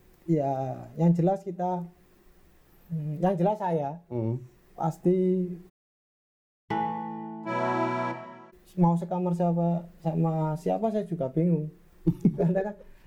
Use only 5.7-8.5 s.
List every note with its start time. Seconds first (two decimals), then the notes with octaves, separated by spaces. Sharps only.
6.70 E3 A3 B4
7.46 B2 F#3 E4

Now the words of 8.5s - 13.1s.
mau sekamar siapa sama siapa saya juga bingung. Karena kan.